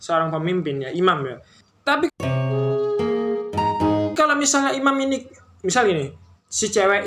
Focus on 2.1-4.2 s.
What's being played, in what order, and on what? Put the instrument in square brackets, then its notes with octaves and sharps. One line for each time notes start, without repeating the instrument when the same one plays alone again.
[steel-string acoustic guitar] C3 C#5
[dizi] G#4
[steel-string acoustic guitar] A#3
G#2 A#5
[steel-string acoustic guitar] G#2 G#4 [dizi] D#4